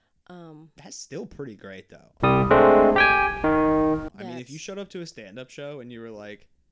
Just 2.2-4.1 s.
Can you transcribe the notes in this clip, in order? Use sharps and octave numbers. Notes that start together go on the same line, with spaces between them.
C2 G3 D#6
G#3 A3 C4 D4
G4 G5 G#5
D#3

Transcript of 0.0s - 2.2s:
Um, That's still pretty great, though.